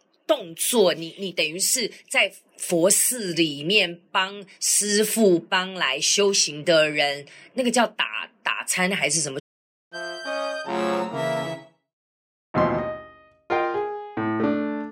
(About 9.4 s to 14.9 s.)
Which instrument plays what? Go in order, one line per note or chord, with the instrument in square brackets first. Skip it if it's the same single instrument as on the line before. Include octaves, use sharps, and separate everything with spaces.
[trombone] F3 [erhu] E5 [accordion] G6
[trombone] C#4 [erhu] D#5
[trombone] C#3 [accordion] F3 F#3 [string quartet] A3 E6 [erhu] A#5
[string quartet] C#3 E3 E5 [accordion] A#3 [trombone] E4
[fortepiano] A1 D#2 B2 F3 C6
D#5
F4 A#4 D#5 F5 G5
G#4
A2
A3 D4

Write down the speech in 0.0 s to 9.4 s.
动作，你你等于是在佛寺里面帮师傅帮来修行的人，那个叫打打餐还是什么？